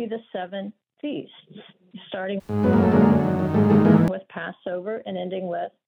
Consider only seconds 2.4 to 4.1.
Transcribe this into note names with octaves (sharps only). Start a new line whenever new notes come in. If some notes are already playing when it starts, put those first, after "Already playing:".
G#2
F#2 B3
A#3
F#2 A3
D3 G#3 A#3
F#2
D#3
D#3
G#2 G3 A3
D#3 G3 A3
E3 G#3 A#3